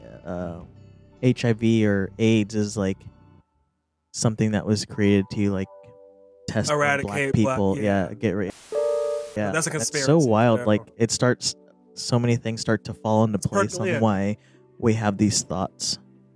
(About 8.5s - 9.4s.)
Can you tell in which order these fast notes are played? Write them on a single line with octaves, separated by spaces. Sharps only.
A4 D5 A#4